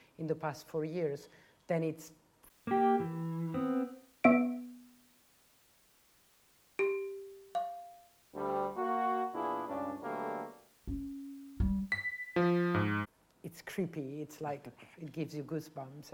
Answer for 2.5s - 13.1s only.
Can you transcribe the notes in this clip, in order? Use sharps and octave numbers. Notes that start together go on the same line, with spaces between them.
A#3 G4
E3
B3 C4
B3 E5 D7
G4
F5
D2 G3
A#3 F#4
E2 A#2 D4 E4 G#4
C#2 G2 C#4 D4
B2 D3 F#3 G3 A3 A#3
C#4
G3
B6
F3
G#2